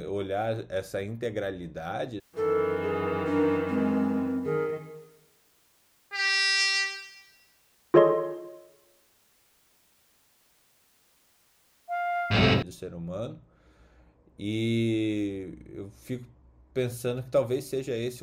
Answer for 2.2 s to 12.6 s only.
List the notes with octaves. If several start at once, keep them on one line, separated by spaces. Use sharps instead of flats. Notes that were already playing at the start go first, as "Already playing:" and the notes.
F#2 D#3 E3 A4
G#4
D4 A#4
G#3 C4
D#3 G#4 A#4
G4
F4 G#4 A4 C#5 D#5 C6
F5
B1 F2 G#2 C3 A3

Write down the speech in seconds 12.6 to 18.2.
do ser humano e eu fico pensando que talvez seja esse